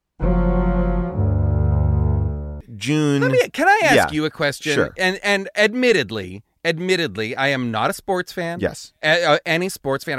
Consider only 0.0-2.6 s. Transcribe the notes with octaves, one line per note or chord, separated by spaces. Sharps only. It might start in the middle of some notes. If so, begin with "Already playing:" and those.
F#1 F3 F#3
D2 G2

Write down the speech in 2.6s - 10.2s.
June. Let me, can I ask Yeah. you a question? Sure. And and admittedly, admittedly, I am not a sports fan. Yes. A- uh, any sports fan.